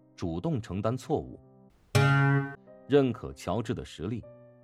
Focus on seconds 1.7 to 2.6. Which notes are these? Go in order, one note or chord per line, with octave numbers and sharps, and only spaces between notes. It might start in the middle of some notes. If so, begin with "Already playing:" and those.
C#3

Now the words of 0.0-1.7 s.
主动承担错误，